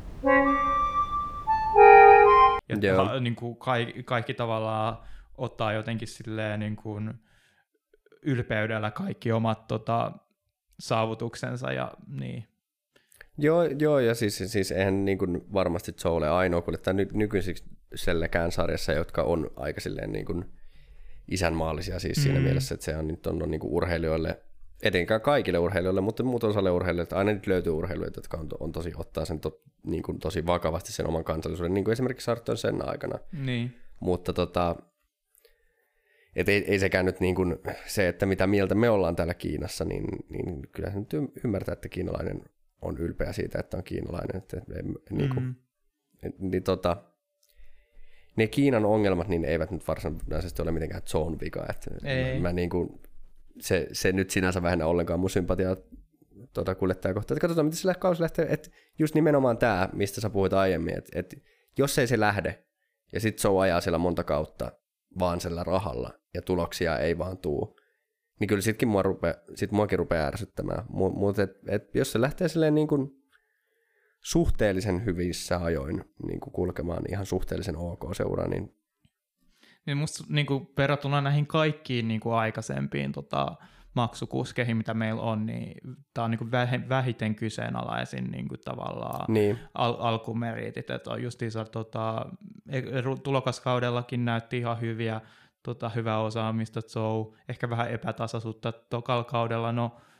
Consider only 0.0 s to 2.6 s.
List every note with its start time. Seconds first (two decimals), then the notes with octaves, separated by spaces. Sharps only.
0.24 C#4 C5 C#5
0.44 D6
1.46 A5
1.74 G#4 A#4 G5 G#5
2.25 C6